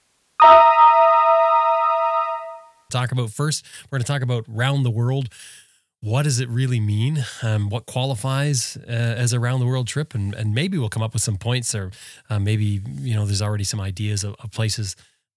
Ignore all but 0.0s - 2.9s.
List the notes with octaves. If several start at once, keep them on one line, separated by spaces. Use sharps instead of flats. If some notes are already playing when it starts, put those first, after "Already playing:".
E5 A#5 D#6